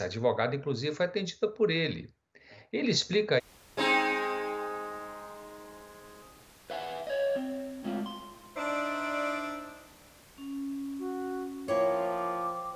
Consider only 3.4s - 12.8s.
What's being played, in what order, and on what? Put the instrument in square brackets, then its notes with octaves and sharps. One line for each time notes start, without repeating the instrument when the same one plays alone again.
[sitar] G#3 C4 D#4
[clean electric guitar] B4 E5 F#5 G#5
C#5 D#5
C4
A2 G#3 F4
C6
[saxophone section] D4 D#4 C5 D5 E5
[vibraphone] C#4
[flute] F#4
[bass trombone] F3 [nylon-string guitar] A#3 E4 C#5 [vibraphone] C5 G5 [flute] D6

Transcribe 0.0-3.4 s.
advogada, inclusive, foi atendida por ele. Ele explica